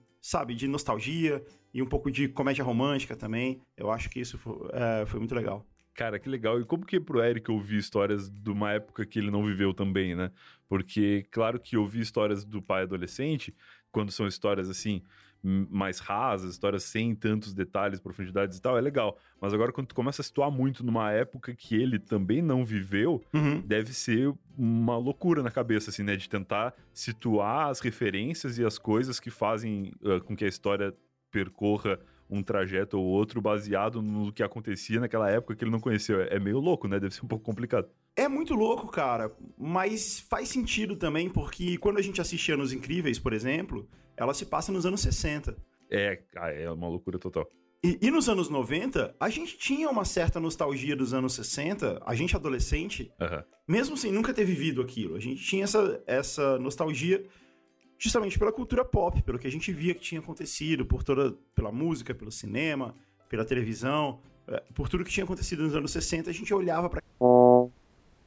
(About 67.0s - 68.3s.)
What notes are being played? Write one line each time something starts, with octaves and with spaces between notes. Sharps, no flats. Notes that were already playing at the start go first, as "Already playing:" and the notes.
B2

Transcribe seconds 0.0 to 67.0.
sabe, de nostalgia e um pouco de comédia romântica também. Eu acho que isso foi, é, foi muito legal. Cara, que legal. E como que é pro Eric ouvir histórias de uma época que ele não viveu também, né? Porque, claro que ouvir histórias do pai adolescente, quando são histórias assim, mais rasas, histórias sem tantos detalhes, profundidades e tal, é legal. Mas agora, quando tu começa a situar muito numa época que ele também não viveu, Uhum. deve ser uma loucura na cabeça, assim, né? De tentar situar as referências e as coisas que fazem ah, com que a história percorra um trajeto ou outro baseado no que acontecia naquela época que ele não conheceu. É é meio louco, né? Deve ser um pouco complicado. É muito louco, cara, mas faz sentido também, porque quando a gente assiste Anos Incríveis, por exemplo, ela se passa nos anos 60. É, é uma loucura total. E, e nos anos 90, a gente tinha uma certa nostalgia dos anos 60, a gente adolescente, Aham. mesmo sem nunca ter vivido aquilo. A gente tinha essa, essa nostalgia justamente pela cultura pop, pelo que a gente via que tinha acontecido, por toda pela música, pelo cinema, pela televisão, eh, por tudo que tinha acontecido nos anos 60, a gente olhava para